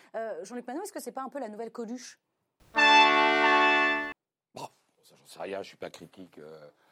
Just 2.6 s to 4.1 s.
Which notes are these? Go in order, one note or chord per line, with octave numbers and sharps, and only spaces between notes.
A3 D4 F#4 A5
A5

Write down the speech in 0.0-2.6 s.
Jean-Luc Panot, est-ce que c'est pas un peu la nouvelle Coluche?